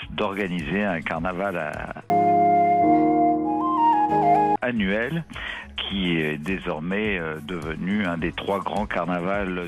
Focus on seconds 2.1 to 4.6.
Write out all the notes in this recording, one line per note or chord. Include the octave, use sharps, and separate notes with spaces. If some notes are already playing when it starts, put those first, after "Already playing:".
Already playing: G#1 G#2 F3 G#3 F5
D#2 D#3 A#3 F4
G#5
C6
A#5
G#5
D#2 D#3 G#3 D#4 G#5
F5
G#5